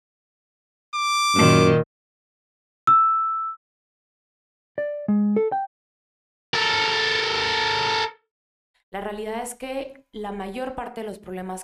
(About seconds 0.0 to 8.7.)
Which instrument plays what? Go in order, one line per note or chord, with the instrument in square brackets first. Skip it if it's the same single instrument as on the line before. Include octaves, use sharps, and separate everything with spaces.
[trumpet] D6
[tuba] F#2 [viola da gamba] A#2 D#3
[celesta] E6
[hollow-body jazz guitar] D5
G#3
A4
G5
[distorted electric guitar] A4 A#4